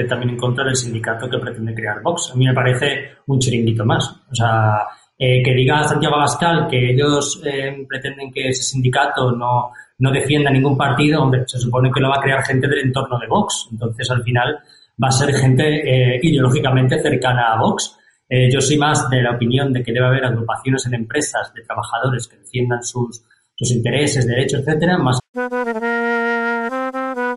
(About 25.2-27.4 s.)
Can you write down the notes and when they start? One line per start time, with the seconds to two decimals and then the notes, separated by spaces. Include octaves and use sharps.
25.35 B3
25.51 B3
25.65 A#3
25.74 A3
25.80 A#3
26.70 C4
26.93 C4
27.15 B3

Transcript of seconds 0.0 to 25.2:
también en contra del sindicato que pretende crear Vox. A mí me parece un chiringuito más. O sea, eh, que diga Santiago Abascal que ellos eh, pretenden que ese sindicato no, no defienda ningún partido, hombre, se supone que lo va a crear gente del entorno de Vox. Entonces, al final, va a ser gente eh, ideológicamente cercana a Vox. Eh, yo soy más de la opinión de que debe haber agrupaciones en empresas de trabajadores que defiendan sus, sus intereses, derechos, etcétera, más